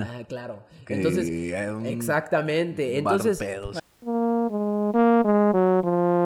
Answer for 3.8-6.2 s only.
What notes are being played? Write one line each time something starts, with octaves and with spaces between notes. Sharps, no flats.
A#3
G#3
A#3
G#3
F#3
F3